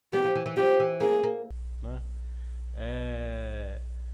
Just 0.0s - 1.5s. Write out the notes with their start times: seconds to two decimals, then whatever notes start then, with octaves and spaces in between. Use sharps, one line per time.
0.13 B3 G4
0.24 F3
0.35 E3
0.46 E3
0.57 F3 G4
0.80 E3
1.01 A#3 G#4
1.24 A#3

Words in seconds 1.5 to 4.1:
né? É,